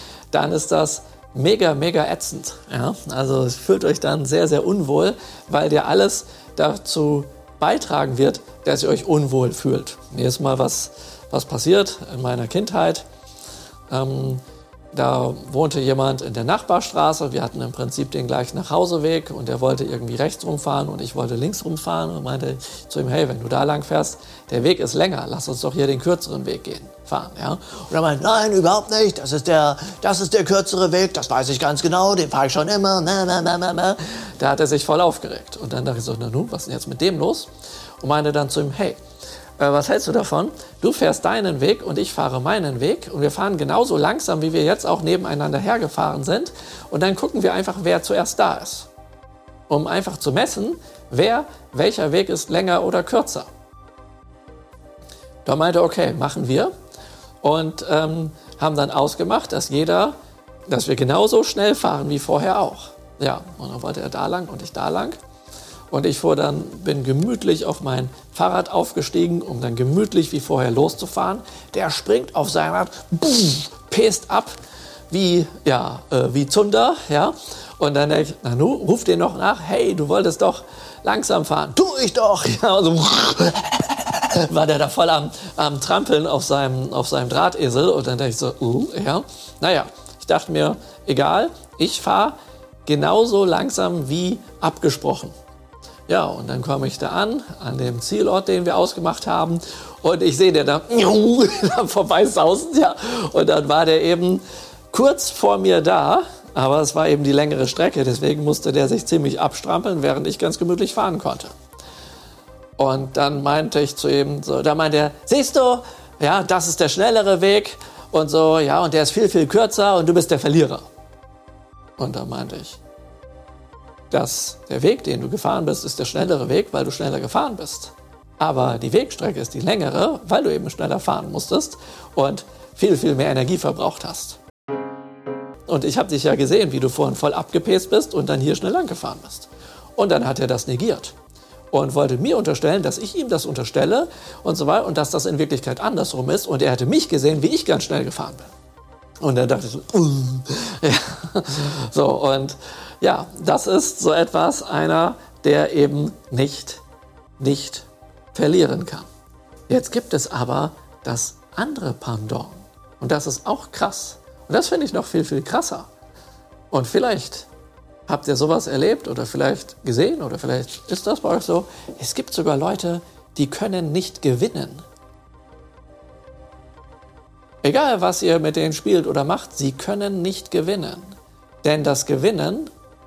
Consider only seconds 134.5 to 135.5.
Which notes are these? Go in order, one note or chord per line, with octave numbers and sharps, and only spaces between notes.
C#3 G#3 C4
C#3 G#3 C4